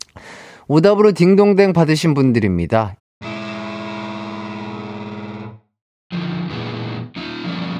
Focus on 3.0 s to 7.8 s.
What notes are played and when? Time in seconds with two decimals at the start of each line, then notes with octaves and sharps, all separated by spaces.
3.22 G#2 E4
6.12 D3 D#3 F3
6.49 A#2 D#3 E3 G#3 B3
7.16 A#3 D#4 F4
7.44 F3 G3 A#3 B3 C#4